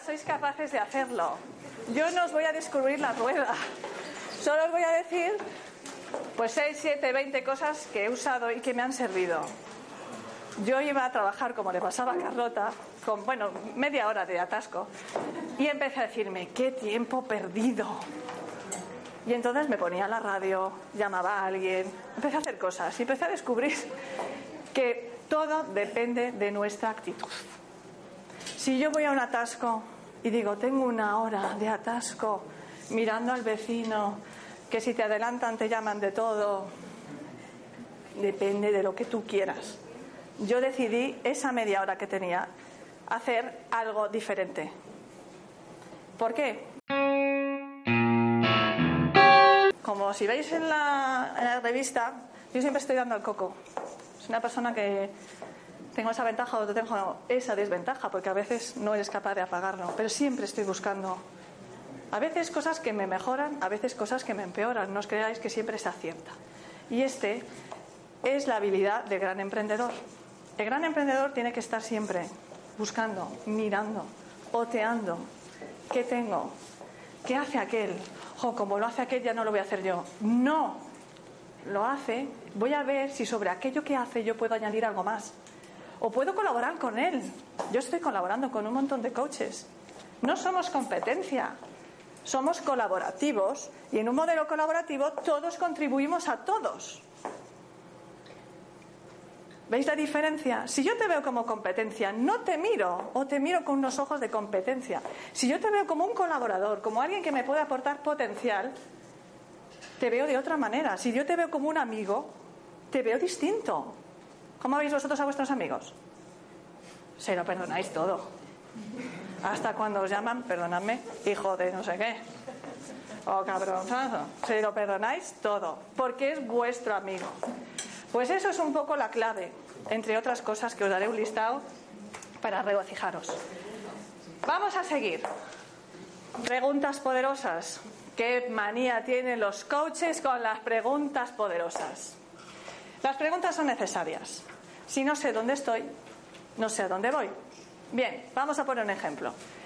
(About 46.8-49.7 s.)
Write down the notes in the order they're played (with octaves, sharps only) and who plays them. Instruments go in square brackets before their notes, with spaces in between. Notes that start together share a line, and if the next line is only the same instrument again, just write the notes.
[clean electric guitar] C#4
A#2
A3 E4 F#4
E2 D3
[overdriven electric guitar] G4 [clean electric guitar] C#5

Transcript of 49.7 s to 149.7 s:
Como si veis en la, revista, yo siempre estoy dando el coco. Es una persona que tengo esa ventaja o tengo esa desventaja, porque a veces no eres capaz de apagarlo, pero siempre estoy buscando A veces cosas que me mejoran, a veces cosas que me empeoran. No os creáis que siempre se acierta. Y este es la habilidad del gran emprendedor. El gran emprendedor tiene que estar siempre buscando, mirando, oteando. ¿Qué tengo? ¿Qué hace aquel? Jo, como lo hace aquel, ya no lo voy a hacer yo. No, lo hace. Voy a ver si sobre aquello que hace yo puedo añadir algo más. O puedo colaborar con él. Yo estoy colaborando con un montón de coaches. No somos competencia, somos colaborativos y en un modelo colaborativo todos contribuimos a todos. ¿Veis la diferencia? Si yo te veo como competencia, no te miro o te miro con unos ojos de competencia. Si yo te veo como un colaborador, como alguien que me puede aportar potencial, te veo de otra manera. Si yo te veo como un amigo, te veo distinto. ¿Cómo veis vosotros a vuestros amigos? Se lo perdonáis todo. Hasta cuando os llaman, perdonadme, hijo de no sé qué. O cabronzazo. Se lo perdonáis todo. Porque es vuestro amigo. Pues eso es un poco la clave, entre otras cosas que os daré un listado para regocijaros. Vamos a seguir. Preguntas poderosas. ¿Qué manía tienen los coaches con las preguntas poderosas? Las preguntas son necesarias. Si no sé dónde estoy, no sé a dónde voy. Bien, vamos a poner un ejemplo.